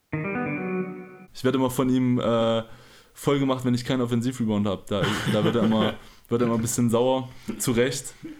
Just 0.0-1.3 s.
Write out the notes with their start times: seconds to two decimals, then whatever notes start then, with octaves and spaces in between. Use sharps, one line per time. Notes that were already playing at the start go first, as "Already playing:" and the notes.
0.13 D#3
0.24 G3
0.35 B3
0.46 D3
0.57 F#3